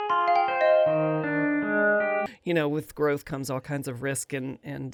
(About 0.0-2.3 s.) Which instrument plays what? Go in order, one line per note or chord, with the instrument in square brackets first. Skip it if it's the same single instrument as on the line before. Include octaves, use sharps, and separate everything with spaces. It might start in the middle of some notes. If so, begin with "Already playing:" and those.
Already playing: [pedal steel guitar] G#4
[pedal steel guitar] F4 [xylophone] C6
[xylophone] F5
G5
[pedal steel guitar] C5
[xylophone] D#5
[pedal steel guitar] D#3
D4
G#3
G4